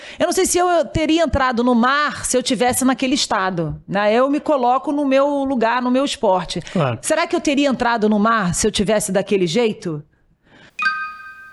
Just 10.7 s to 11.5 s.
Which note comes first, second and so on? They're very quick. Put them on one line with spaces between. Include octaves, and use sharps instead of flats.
D#7 D#6 G6